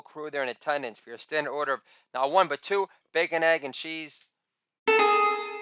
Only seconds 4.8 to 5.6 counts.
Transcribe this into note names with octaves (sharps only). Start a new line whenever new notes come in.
A4
G#4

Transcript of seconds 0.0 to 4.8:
crew there in attendance for your standard order of not one but two bacon, egg, and cheese